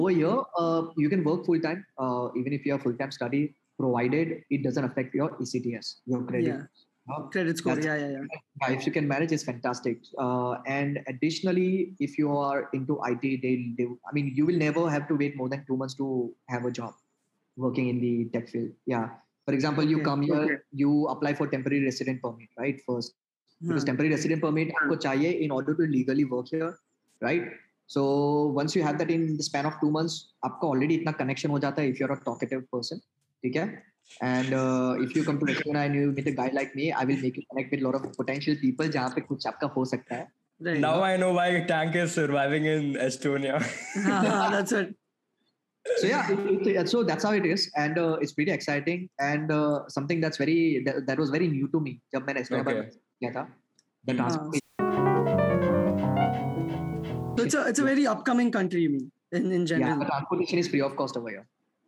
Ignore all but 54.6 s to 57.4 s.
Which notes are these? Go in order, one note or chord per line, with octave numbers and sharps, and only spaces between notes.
G#3 F#4
F4
C#3 F#4
G4
G#3 A#4
E5
F#2
D5
F3 C#5
C5
G2
D5
G3 D#5
C3
F5
A#3 F#5
C#3
E3
E2
A3
B2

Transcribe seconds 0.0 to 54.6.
over here, uh, you can work full time, uh, even if you have full time study, provided it doesn't affect your ECTS, your credit. Yeah. Uh, credit score That's- yeah yeah yeah yeah, if you can manage, it's fantastic. Uh, and additionally, if you are into IT, they, they, I mean, you will never have to wait more than two months to have a job working in the tech field. Yeah. For example, you Okay, come here, okay. you apply for temporary resident permit, right? First, because हाँ, temporary resident permit आपको चाहिए in order to legally work here, right? So once you have that in the span of two months, आपका already इतना connection हो जाता है if you're a talkative person, ठीक है? And uh, if you come to Estonia and you meet a guy like me, I will make you connect with a lot of potential people जहाँ पे कुछ आपका हो सकता है. right Now I know why Tank is surviving in Estonia. हाँ, हाँ, that's it So yeah, it, it, so that's how it is, and uh, it's pretty exciting and uh, something that's very that, that was very new to me जब मैंने Estonia Okay. पर किया था. The हाँ, transportation.